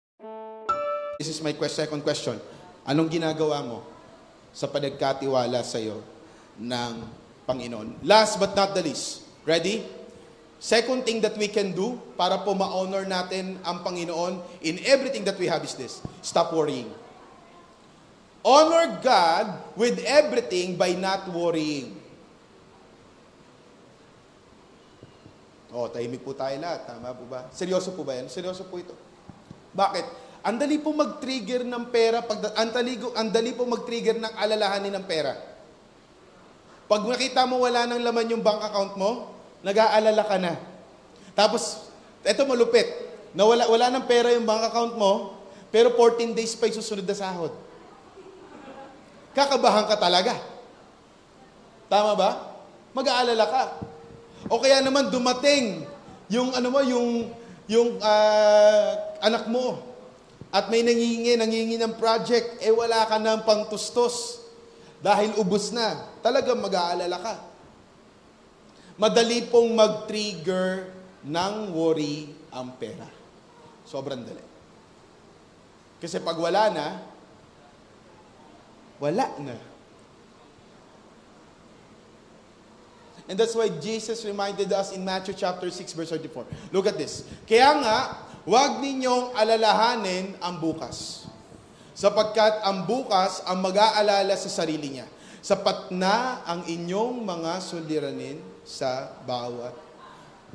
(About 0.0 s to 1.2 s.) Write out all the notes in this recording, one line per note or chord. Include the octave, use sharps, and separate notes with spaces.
A3
D5 E6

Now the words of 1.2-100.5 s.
this is my question, second question, anong ginagawa mo sa panagkatiwala sa iyo ng Panginoon? Last but not the least, ready? Second thing that we can do para po ma-honor natin ang Panginoon in everything that we have is this, stop worrying. Honor God with everything by not worrying. Oh, tahimik po tayo lahat. Tama po ba? Seryoso po ba yan? Seryoso po ito. Bakit? Ang dali po mag-trigger ng pera, pag, ang, dali, ang dali po mag-trigger ng alalahanin ng pera. Pag nakita mo wala nang laman yung bank account mo, nag-aalala ka na. Tapos, eto malupit, na wala, wala nang pera yung bank account mo, pero 14 days pa susunod na sahod. Kakabahan ka talaga. Tama ba? Mag-aalala ka. O kaya naman dumating yung ano mo, yung yung uh, anak mo. at may nangingi, nangingi ng project, eh wala ka ng pangtustos dahil ubos na, talagang mag-aalala ka. Madali pong mag-trigger ng worry ang pera. Sobrang dali. Kasi pag wala na, wala na. And that's why Jesus reminded us in Matthew chapter 6 verse 34. Look at this. Kaya nga, huwag ninyong alalahanin ang bukas. Sapagkat ang bukas ang mag-aalala sa sarili niya. Sapat na ang inyong mga suliranin sa bawat.